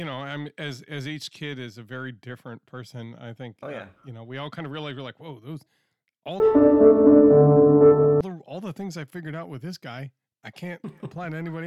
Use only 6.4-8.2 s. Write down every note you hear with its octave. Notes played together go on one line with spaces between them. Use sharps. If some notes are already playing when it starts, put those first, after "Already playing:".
Already playing: A4
D4
A3
D4
D3
D3
A4